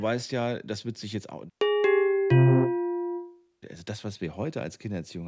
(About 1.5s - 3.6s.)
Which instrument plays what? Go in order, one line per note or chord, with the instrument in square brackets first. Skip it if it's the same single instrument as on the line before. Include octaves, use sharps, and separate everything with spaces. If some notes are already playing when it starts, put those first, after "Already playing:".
[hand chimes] G#4
G4
[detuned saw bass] C3 [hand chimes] F4